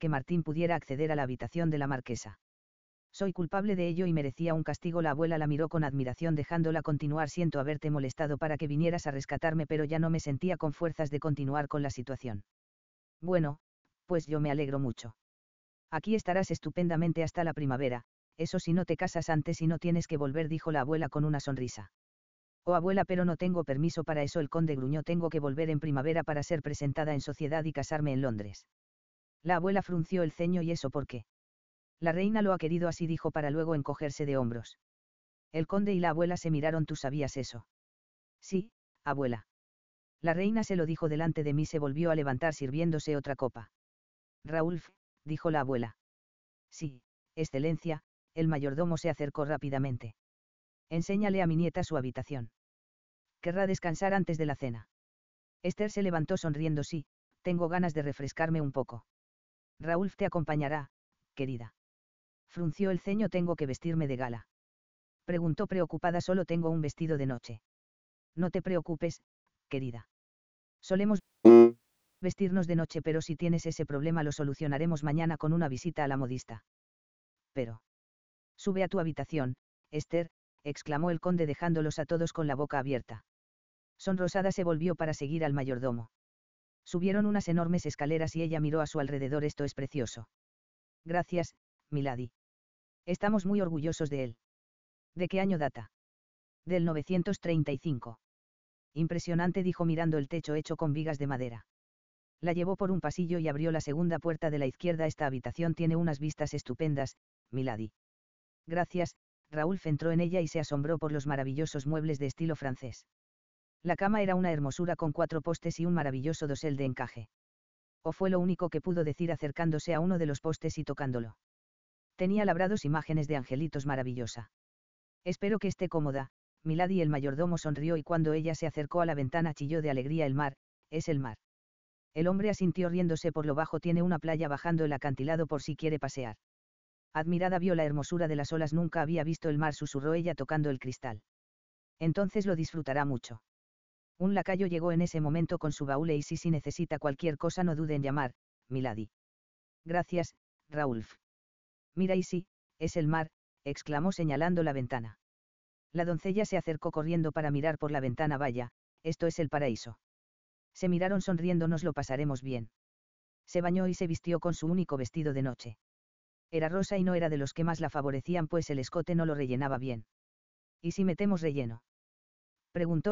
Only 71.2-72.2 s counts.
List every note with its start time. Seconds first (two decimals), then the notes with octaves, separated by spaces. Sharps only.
71.44 A2
71.48 A#2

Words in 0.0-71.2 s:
que Martín pudiera acceder a la habitación de la marquesa. Soy culpable de ello y merecía un castigo. La abuela la miró con admiración dejándola continuar. Siento haberte molestado para que vinieras a rescatarme, pero ya no me sentía con fuerzas de continuar con la situación. Bueno, pues yo me alegro mucho. Aquí estarás estupendamente hasta la primavera, eso si no te casas antes y no tienes que volver, dijo la abuela con una sonrisa. Oh abuela, pero no tengo permiso para eso, el conde gruñó, tengo que volver en primavera para ser presentada en sociedad y casarme en Londres. La abuela frunció el ceño y eso por qué. La reina lo ha querido así, dijo para luego encogerse de hombros. El conde y la abuela se miraron, ¿tú sabías eso? Sí, abuela. La reina se lo dijo delante de mí, se volvió a levantar sirviéndose otra copa. Raúl, dijo la abuela. Sí, excelencia, el mayordomo se acercó rápidamente. Enséñale a mi nieta su habitación. Querrá descansar antes de la cena. Esther se levantó sonriendo, sí, tengo ganas de refrescarme un poco. Raúl te acompañará, querida. Frunció el ceño, tengo que vestirme de gala. Preguntó preocupada, solo tengo un vestido de noche. No te preocupes, querida. Solemos